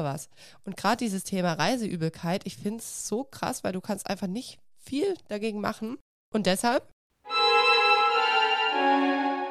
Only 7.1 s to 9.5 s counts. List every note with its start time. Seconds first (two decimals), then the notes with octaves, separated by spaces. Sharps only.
7.30 G#4 A#4 B4 G#5 C6 E6
8.14 A4 G5 B5 F6
8.72 C#4 D4 F#4 G#5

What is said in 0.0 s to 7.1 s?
was. Und gerade dieses Thema Reiseübelkeit, ich finde es so krass, weil du kannst einfach nicht viel dagegen machen. Und deshalb